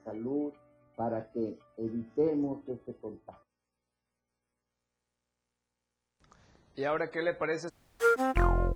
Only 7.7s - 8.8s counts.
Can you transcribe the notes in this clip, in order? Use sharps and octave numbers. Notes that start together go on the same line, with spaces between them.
A#4
C4
F1 F4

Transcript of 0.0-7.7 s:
salud para que evitemos este contagio. Y ahora, ¿qué le parece